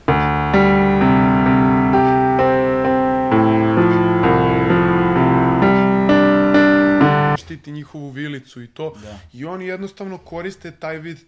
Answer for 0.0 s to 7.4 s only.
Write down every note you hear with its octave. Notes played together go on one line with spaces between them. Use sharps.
D2
G3
C3
C3
G4
C4
C4
A2
F3
C2
F3
C3
G3
D4
D4
D3